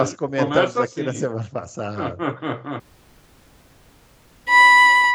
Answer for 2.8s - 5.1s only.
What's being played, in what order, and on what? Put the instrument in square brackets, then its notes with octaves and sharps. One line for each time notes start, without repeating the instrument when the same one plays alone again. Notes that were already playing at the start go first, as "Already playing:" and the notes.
[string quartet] B5